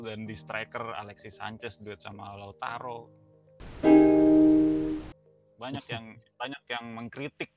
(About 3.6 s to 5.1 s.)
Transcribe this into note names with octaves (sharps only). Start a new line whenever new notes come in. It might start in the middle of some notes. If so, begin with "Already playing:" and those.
D#3 D#4 E4 G4 G#4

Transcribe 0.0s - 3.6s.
dan di striker Alexis Sanchez duet sama Lautaro.